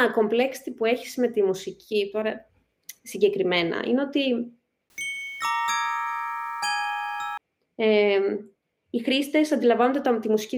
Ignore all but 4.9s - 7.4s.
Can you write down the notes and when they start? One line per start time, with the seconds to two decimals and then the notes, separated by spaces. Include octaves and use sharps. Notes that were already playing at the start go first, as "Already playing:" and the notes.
4.98 C#7 G7
5.41 A#5 D6 E6 A#6
5.68 D#6 E6 G#6 D7
6.62 G#5 G#6 D#7 G7
7.20 E6